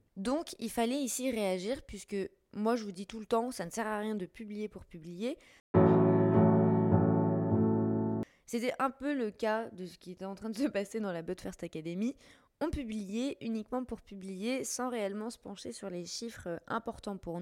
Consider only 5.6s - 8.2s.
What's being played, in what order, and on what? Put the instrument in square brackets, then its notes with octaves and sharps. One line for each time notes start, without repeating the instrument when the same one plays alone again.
[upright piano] A1 A2 F#3 A3
A1 A2 F#3 A3
A1 A2 F#3 A3
A1 A2 F#3 A3